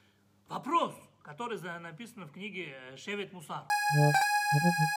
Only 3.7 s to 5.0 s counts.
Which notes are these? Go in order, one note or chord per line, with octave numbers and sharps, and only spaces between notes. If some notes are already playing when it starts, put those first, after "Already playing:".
Already playing: G#5
D3
G5
G#5
D3
F3
D#3